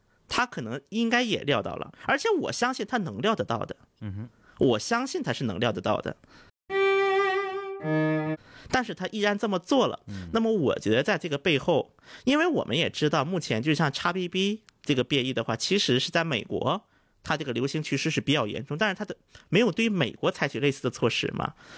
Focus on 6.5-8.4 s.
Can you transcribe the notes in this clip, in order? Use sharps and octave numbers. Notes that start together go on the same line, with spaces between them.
G4
D#3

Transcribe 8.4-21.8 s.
但是他依然这么做了，那么我觉得在这个背后，因为我们也知道，目前就像 XBB 这个变异的话，其实是在美国。它这个流行趋势是比较严重，但是它的没有对美国采取类似的措施嘛，